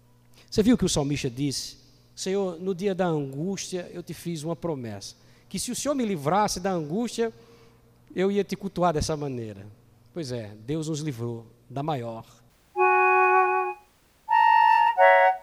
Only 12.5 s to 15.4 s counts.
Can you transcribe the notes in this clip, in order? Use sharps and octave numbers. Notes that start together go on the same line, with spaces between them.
F#4 G#5
A5 A#5
C#5 E5 F#5 A#5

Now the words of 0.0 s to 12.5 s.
Você viu que o salmista disse: Senhor, no dia da angústia eu te fiz uma promessa, que se o Senhor me livrasse da angústia, eu ia te cultuar dessa maneira. Pois é, Deus nos livrou da maior